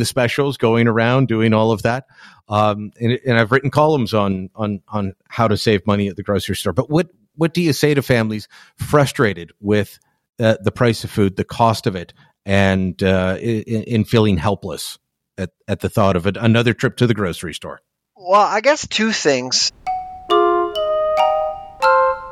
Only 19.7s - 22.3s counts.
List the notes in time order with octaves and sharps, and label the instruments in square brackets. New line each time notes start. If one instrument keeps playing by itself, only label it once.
[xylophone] F#5
[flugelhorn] F4 [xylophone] G#4 D6
[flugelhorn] D#5 [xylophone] F#7
[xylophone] F#5 G5 A#5
[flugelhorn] C5 [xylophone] A5 E6 F6